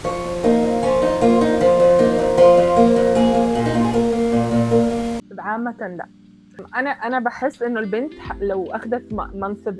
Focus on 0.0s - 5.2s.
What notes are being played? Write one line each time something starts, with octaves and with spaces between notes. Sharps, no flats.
F3 C#5
F2
A#3 D#4
F2
F3 C#4
F2 D#4
A#3 F4
F2 D#4
F3
F2
A#3 D#4
F2
F3 F4
F2
A#3
F2
A#3 G#4
A#3
A#2
D#4
A#2 F4
G#4
A#3 A#4
A#3
A#2
A#2
A#3 A#4
A#3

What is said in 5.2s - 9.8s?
عامة لا. أنا أنا بحس إنه البنت لو أخذت منصب